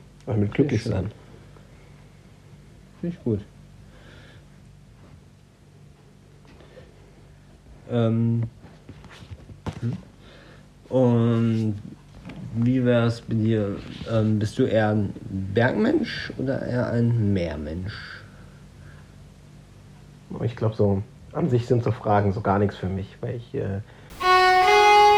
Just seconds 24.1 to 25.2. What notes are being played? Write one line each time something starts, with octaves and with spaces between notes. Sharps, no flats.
F#4
G#4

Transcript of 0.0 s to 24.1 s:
Oder mit glücklich sein. Finde ich gut. Ähm, und wie wäre es bei dir? Ähm, bist du eher ein Bergmensch oder eher ein Meermensch? Ich glaube, so an sich sind so Fragen so gar nichts für mich, weil ich äh,